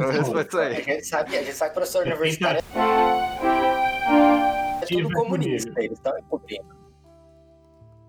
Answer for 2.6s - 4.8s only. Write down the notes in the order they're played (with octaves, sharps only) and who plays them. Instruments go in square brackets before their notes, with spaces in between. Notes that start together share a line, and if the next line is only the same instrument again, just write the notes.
[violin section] A3 C4 F4 A4 F#5
C4 E4 G4 G5
A#3 D4 F4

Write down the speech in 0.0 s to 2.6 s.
Não, responde a gente sabe, que professor universitário